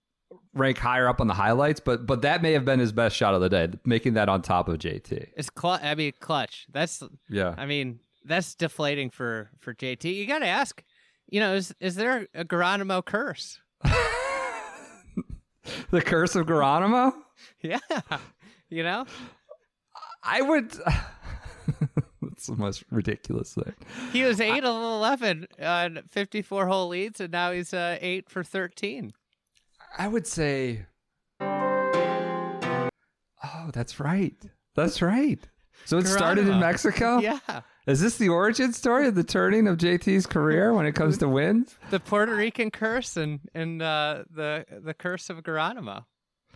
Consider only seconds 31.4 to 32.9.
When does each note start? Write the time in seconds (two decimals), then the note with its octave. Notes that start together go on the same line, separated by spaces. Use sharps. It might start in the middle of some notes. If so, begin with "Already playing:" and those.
Already playing: D3 G3 C4
31.60 C5
31.93 F3 G#3 C4 G4
32.62 C3 F3 B3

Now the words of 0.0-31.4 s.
rank higher up on the highlights, but but that may have been his best shot of the day, making that on top of JT. It's cl- I mean, clutch. That's Yeah. I mean, that's deflating for for JT. You got to ask. You know, is is there a Geronimo curse? The curse of Geronimo? Yeah. You know, I would That's the most ridiculous thing. he was eight of eleven on fifty-four hole leads, and now he's uh, eight for thirteen. I would say